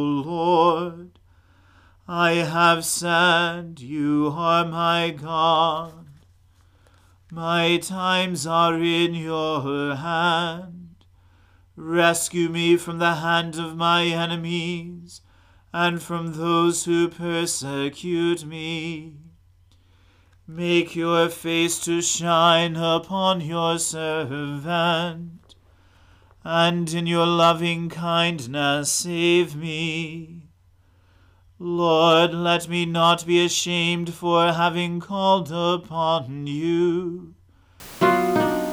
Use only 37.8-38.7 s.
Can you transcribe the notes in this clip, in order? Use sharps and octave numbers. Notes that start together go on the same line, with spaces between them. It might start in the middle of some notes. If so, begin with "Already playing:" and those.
F#3 B3 F4
D4 D#4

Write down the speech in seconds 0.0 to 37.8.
Lord. I have said, You are my God. My times are in your hand. Rescue me from the hand of my enemies and from those who persecute me. Make your face to shine upon your servant, and in your loving kindness save me. Lord, let me not be ashamed for having called upon you.